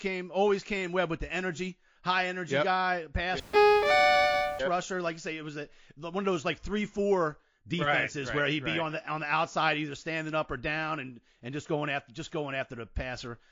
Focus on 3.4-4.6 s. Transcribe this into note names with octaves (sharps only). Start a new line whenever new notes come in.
G#4
D5 F#5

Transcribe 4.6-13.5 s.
Yep. rusher. Like you say, it was a, one of those like three, four defenses right, where he'd be right. on the on the outside, either standing up or down, and and just going after just going after the passer.